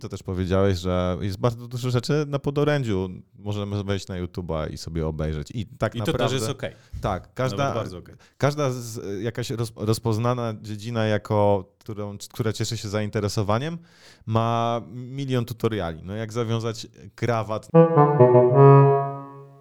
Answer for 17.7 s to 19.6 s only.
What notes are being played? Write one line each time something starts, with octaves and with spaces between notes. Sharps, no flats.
E3
D3
B2
B2
C#3